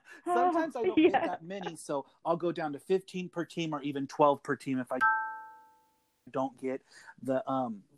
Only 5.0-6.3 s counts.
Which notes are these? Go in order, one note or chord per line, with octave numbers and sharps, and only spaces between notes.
A5 E6 G6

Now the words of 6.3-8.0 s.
don't get the, um,